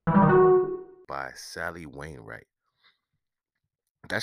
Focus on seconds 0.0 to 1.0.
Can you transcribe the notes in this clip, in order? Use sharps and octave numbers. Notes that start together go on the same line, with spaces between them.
E3
G3
D#3
F#4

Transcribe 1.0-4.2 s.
by Sally Wainwright. That